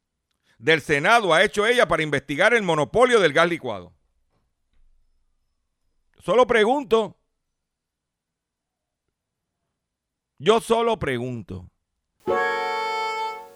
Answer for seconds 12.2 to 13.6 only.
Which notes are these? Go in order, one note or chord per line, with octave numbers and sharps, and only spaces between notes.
F#4 A4 A#4 C#5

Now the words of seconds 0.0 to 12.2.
del Senado ha hecho ella para investigar el monopolio del gas licuado? Solo pregunto. Yo solo pregunto.